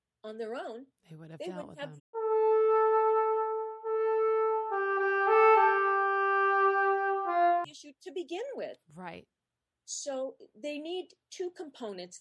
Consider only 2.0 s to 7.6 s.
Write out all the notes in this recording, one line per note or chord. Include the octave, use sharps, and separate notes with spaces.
A4
A4
G4
G4
A4
G4
F4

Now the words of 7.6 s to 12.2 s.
the issue to begin with. Right. So they need two components.